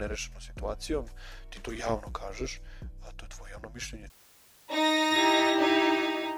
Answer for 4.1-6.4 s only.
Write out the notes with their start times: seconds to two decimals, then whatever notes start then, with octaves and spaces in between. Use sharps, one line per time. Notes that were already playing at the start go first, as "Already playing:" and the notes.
4.72 D#4 A#6
5.14 E4 G4
5.59 D#4